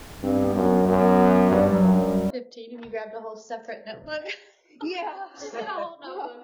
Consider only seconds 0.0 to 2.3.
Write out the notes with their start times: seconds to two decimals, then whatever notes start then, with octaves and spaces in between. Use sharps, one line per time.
0.23 G2 C4
0.39 C4
0.44 B3
0.55 F#2
0.66 B3
0.87 F#2 B3
1.51 G2 G3
1.66 G3
1.73 F#3
1.84 F#2
1.94 G3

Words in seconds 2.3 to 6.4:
15 and you grabbed a whole separate notebook? Yeah. Just a whole notebook